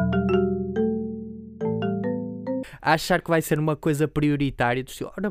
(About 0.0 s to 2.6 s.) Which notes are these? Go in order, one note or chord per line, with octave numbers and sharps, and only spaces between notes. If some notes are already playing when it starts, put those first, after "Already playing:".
Already playing: E2 B2 F#3
G3 G4
F#4
G3 G4
A3 A4
A2 E3 A3 A4
G3 G4
B3 B4
C4 C5